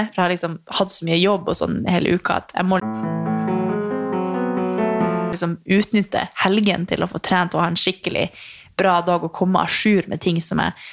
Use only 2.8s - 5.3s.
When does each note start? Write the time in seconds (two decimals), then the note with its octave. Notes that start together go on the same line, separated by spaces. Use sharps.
2.81 A2
3.03 E3
3.26 A2
3.47 F#3
3.69 G#3
3.91 C4
4.12 F#3
4.34 B3
4.57 F#3
4.78 A3
5.00 F3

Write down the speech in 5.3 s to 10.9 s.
liksom utnytte helgen til å få trent og ha en skikkelig bra dag og komme à jour med ting som jeg